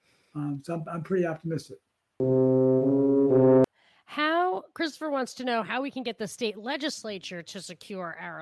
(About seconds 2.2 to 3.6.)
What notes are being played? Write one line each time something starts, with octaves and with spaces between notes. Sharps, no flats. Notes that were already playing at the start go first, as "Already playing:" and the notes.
Already playing: C3
C#3
C3